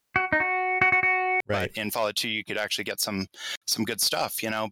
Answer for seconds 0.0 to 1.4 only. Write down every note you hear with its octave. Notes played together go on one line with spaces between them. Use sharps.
F#4
D#4
F#4
F#4
F#4
F#4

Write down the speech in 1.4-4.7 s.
Right. But in Fallout Two, you could actually get some some good stuff. You know,